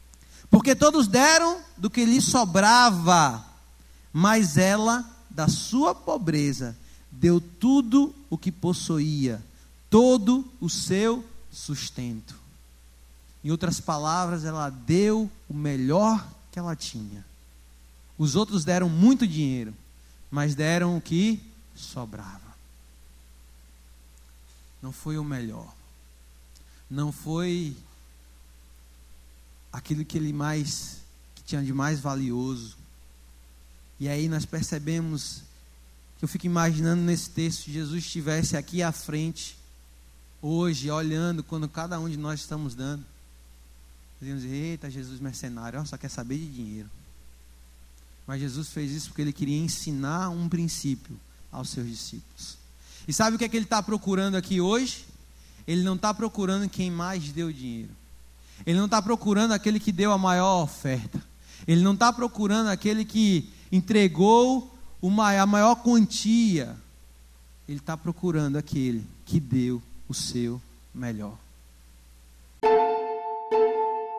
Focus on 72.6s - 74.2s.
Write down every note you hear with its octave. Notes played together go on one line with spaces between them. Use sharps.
A4 F5 A5
A4 F5 A5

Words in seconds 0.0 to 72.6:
Porque todos deram do que lhe sobrava, mas ela, da sua pobreza, deu tudo o que possuía, todo o seu sustento. Em outras palavras, ela deu o melhor que ela tinha. Os outros deram muito dinheiro, mas deram o que sobrava. Não foi o melhor. Não foi aquilo que ele mais que tinha de mais valioso. E aí nós percebemos que eu fico imaginando nesse texto Jesus estivesse aqui à frente hoje olhando quando cada um de nós estamos dando. Dizemos, eita, Jesus mercenário, só quer saber de dinheiro. Mas Jesus fez isso porque ele queria ensinar um princípio aos seus discípulos. E sabe o que é que ele está procurando aqui hoje? Ele não está procurando quem mais deu dinheiro. Ele não está procurando aquele que deu a maior oferta. Ele não está procurando aquele que entregou uma, a maior quantia. Ele está procurando aquele que deu o seu melhor.